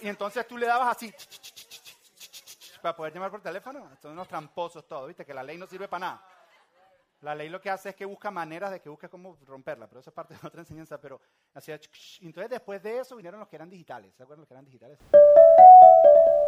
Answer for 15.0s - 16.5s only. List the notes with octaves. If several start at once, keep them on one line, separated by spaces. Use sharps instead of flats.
D5
E5
F#5
E5
D5
E5
D5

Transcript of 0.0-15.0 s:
Y entonces tú le dabas así, para poder llamar por teléfono. Son unos tramposos todos, ¿viste? Que la ley no sirve para nada. La ley lo que hace es que busca maneras de que busque cómo romperla, pero eso es parte de otra enseñanza. Pero hacía entonces después de eso vinieron los que eran digitales. ¿Se acuerdan los que eran digitales?